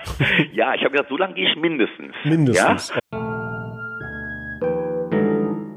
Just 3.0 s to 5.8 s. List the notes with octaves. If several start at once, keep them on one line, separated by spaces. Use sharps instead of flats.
D#1 A#1 C3 A3 F6
D2 B2 G#6
D#2 F3 B4 G5
G2 D#3 E3 F#3 G#3 D#4 A4